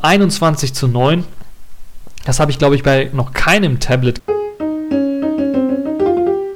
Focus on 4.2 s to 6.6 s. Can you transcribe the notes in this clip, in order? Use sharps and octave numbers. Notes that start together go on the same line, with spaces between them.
G#4
D#4
C#4
D#4
C#4
C4
C#4
D#4
G4
F4
F4
G4